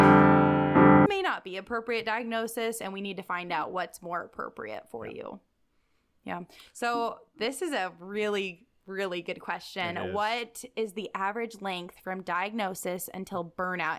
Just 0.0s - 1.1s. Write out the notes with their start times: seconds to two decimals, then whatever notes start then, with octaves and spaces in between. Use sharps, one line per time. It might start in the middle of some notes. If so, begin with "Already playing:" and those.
Already playing: F2 D3 G3
0.75 F2 D3 G3